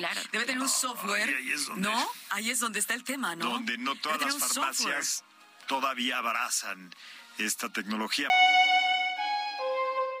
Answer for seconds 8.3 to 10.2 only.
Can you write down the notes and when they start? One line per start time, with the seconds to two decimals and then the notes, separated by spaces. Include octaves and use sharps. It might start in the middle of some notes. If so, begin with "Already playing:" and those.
Already playing: F#5
9.18 G#5
9.61 C5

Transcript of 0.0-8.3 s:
Claro. Debe tener un software. y ahí es donde- ¿No? Ahí es donde está el tema, ¿no? donde no todas las farmacias todavía abrazan esta tecnología.